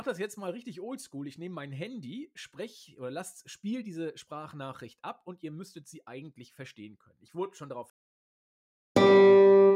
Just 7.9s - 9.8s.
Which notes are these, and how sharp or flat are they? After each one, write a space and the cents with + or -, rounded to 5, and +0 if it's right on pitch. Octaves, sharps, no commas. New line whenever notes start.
G3 +0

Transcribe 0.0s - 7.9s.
das jetzt mal richtig oldschool. Ich nehme mein Handy, sprech oder lasst, spiel diese Sprachnachricht ab und ihr müsstet sie eigentlich verstehen können. Ich wurde schon darauf